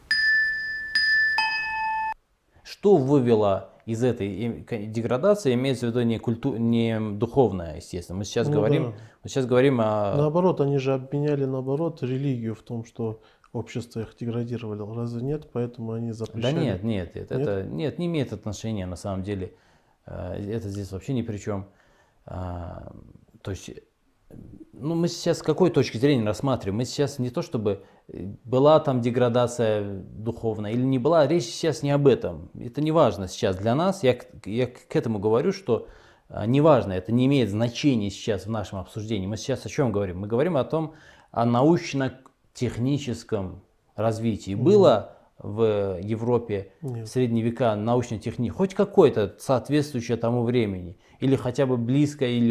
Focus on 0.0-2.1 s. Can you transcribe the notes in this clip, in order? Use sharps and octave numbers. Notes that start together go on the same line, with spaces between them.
A6
A6
A5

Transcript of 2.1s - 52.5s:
Что вывело из этой деградации, имеется в виду не, культу, не духовное, естественно. Мы сейчас Ну говорим, да. мы сейчас говорим о Наоборот, они же обменяли наоборот религию в том, что общество их деградировало. Разве нет? Поэтому они Да запрещали. нет, нет, это, это нет, не имеет отношения на самом деле. Э, Это здесь вообще ни при чем. А, То есть, ну мы сейчас с какой точки зрения рассматриваем? Мы сейчас не то чтобы э, была там деградация духовная или не была, речь сейчас не об этом. Это не важно сейчас для нас. Я, к- я к этому говорю, что а, неважно, это не имеет значения сейчас в нашем обсуждении. Мы сейчас о чем говорим? Мы говорим о том, о научно-техническом развитии. Было в Европе Нет. в средние века научной техники хоть какое-то соответствующее тому времени, или хотя бы близкое или